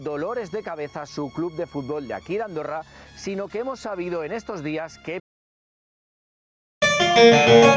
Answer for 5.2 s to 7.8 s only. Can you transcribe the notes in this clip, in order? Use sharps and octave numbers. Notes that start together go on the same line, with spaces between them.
D5
F4
A#3
D3
A#2
C#4